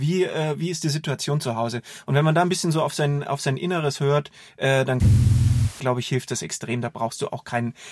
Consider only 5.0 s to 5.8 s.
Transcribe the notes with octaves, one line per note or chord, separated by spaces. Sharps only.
G1 E2 G#2 B2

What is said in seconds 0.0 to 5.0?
Wie, äh, wie ist die Situation zu Hause? Und wenn man da ein bisschen so auf sein, auf sein Inneres hört, äh, dann